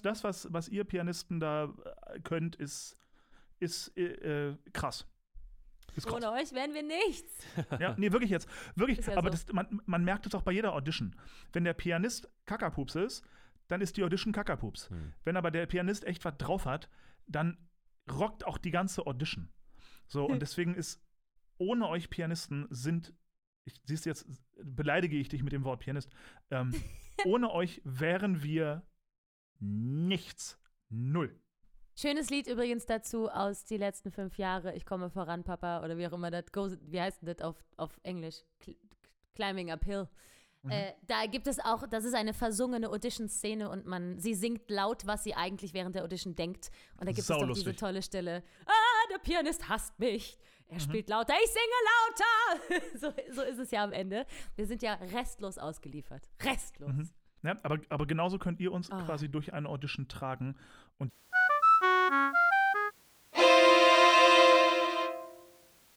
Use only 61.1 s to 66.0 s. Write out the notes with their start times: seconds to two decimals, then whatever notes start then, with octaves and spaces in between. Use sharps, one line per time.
61.34 F#5
61.49 D5
61.62 E6
61.82 F#4
62.11 C#4
62.34 F5
62.52 G5
62.74 G#4
63.37 E4 F4 C5 D#5 E5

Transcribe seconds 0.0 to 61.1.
das was, was ihr Pianisten da äh, könnt, ist, ist äh, äh, krass. Ist krass. Ohne euch wären wir nichts. Ja, nee, wirklich jetzt. Wirklich, ja aber so. das, man, man merkt es auch bei jeder Audition. Wenn der Pianist Kackerpups ist, dann ist die Audition Kackerpups. Hm. Wenn aber der Pianist echt was drauf hat, dann rockt auch die ganze Audition. So, und deswegen ist, ohne euch Pianisten sind, ich, siehst du jetzt, beleidige ich dich mit dem Wort Pianist, ähm, ohne euch wären wir nichts. Null. Schönes Lied übrigens dazu aus die letzten fünf Jahre. Ich komme voran, Papa, oder wie auch immer das goes, wie heißt denn das auf, auf Englisch? Cl Climbing Uphill. Mhm. Äh, da gibt es auch, das ist eine versungene Audition-Szene und man, sie singt laut, was sie eigentlich während der Audition denkt. Und da gibt es doch Saulustig. diese tolle Stelle. Ah, der Pianist hasst mich. Er spielt lauter, ich singe lauter. so, so ist es ja am Ende. Wir sind ja restlos ausgeliefert. Restlos. Ja, aber, aber genauso könnt ihr uns Ah. quasi durch eine Audition tragen und